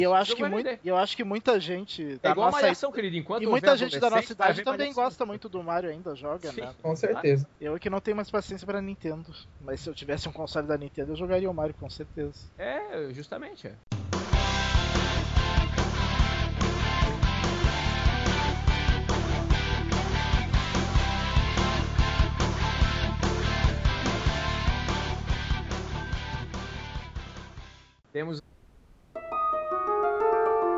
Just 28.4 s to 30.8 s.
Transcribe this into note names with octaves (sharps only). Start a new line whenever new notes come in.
E5
D#6
D#5
F#4
G#4
F5
A4
G4
D5
F4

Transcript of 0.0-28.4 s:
e eu acho que, muito, eu acho que muita gente É igual a nossa malhação, querido. Enquanto E muita gente da nossa idade também malhação. gosta muito do Mario, ainda joga, Sim. né? Com certeza. Eu que não tenho mais paciência pra Nintendo. Mas se eu tivesse um console da Nintendo, eu jogaria o Mario com certeza. É, justamente. É. Temos